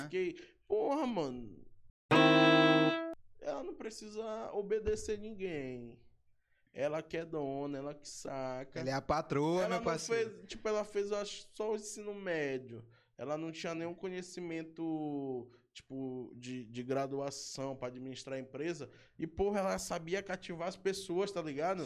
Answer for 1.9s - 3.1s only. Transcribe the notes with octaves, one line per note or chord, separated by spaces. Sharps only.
D#3 C4 E4